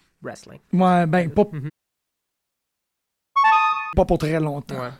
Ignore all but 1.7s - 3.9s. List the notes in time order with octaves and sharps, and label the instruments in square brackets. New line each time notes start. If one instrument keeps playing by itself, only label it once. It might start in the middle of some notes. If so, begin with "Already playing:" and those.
[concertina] C#6
A5
D#6